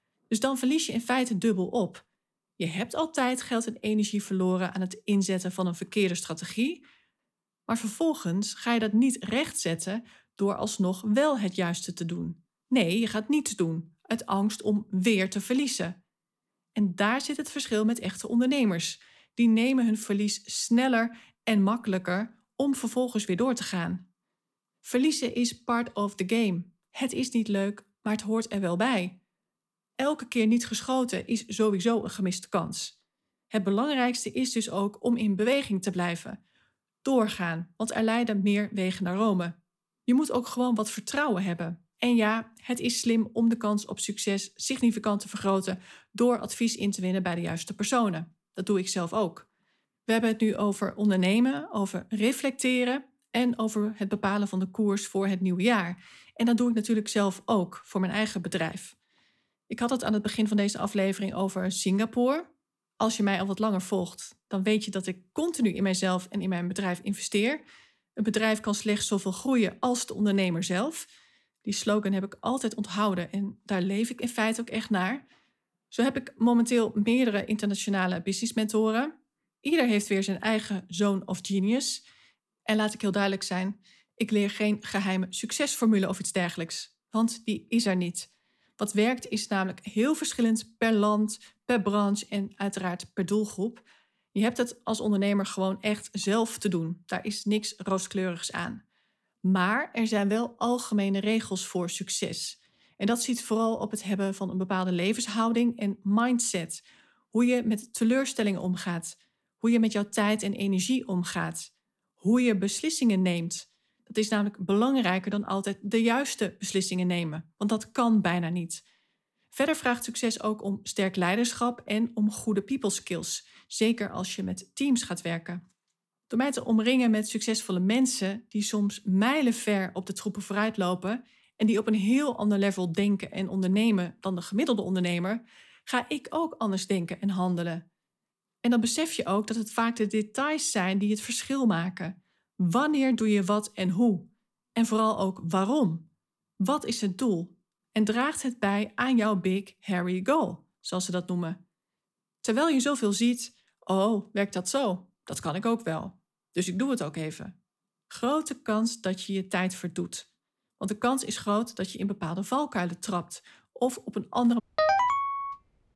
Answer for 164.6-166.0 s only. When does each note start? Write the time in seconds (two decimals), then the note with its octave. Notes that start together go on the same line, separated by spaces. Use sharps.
164.78 D#5
164.89 G5
164.99 B5
165.10 C#6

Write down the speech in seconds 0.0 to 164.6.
Dus dan verlies je in feite dubbel op. Je hebt al tijd, geld en energie verloren aan het inzetten van een verkeerde strategie, maar vervolgens ga je dat niet rechtzetten door alsnog wel het juiste te doen. Nee, je gaat niets doen uit angst om weer te verliezen. En daar zit het verschil met echte ondernemers. Die nemen hun verlies sneller en makkelijker om vervolgens weer door te gaan. Verliezen is part of the game. Het is niet leuk, maar het hoort er wel bij. Elke keer niet geschoten is sowieso een gemiste kans. Het belangrijkste is dus ook om in beweging te blijven. Doorgaan, want er leiden meer wegen naar Rome. Je moet ook gewoon wat vertrouwen hebben. En ja, het is slim om de kans op succes significant te vergroten door advies in te winnen bij de juiste personen. Dat doe ik zelf ook. We hebben het nu over ondernemen, over reflecteren en over het bepalen van de koers voor het nieuwe jaar. En dat doe ik natuurlijk zelf ook voor mijn eigen bedrijf. Ik had het aan het begin van deze aflevering over Singapore. Als je mij al wat langer volgt, dan weet je dat ik continu in mijzelf en in mijn bedrijf investeer. Een bedrijf kan slechts zoveel groeien als de ondernemer zelf. Die slogan heb ik altijd onthouden en daar leef ik in feite ook echt naar. Zo heb ik momenteel meerdere internationale business mentoren. Ieder heeft weer zijn eigen zone of genius. En laat ik heel duidelijk zijn, ik leer geen geheime succesformule of iets dergelijks, want die is er niet. Wat werkt is namelijk heel verschillend per land, per branche en uiteraard per doelgroep. Je hebt het als ondernemer gewoon echt zelf te doen. Daar is niks rooskleurigs aan. Maar er zijn wel algemene regels voor succes. En dat ziet vooral op het hebben van een bepaalde levenshouding en mindset. Hoe je met teleurstellingen omgaat. Hoe je met jouw tijd en energie omgaat. Hoe je beslissingen neemt. Dat is namelijk belangrijker dan altijd de juiste beslissingen nemen, want dat kan bijna niet. Verder vraagt succes ook om sterk leiderschap en om goede people skills, zeker als je met teams gaat werken. Door mij te omringen met succesvolle mensen die soms mijlenver op de troepen vooruit lopen en die op een heel ander level denken en ondernemen dan de gemiddelde ondernemer, ga ik ook anders denken en handelen. En dan besef je ook dat het vaak de details zijn die het verschil maken. Wanneer doe je wat en hoe? En vooral ook waarom? Wat is het doel? En draagt het bij aan jouw big hairy goal, zoals ze dat noemen? Terwijl je zoveel ziet, oh, werkt dat zo? Dat kan ik ook wel. Dus ik doe het ook even. Grote kans dat je je tijd verdoet. Want de kans is groot dat je in bepaalde valkuilen trapt of op een andere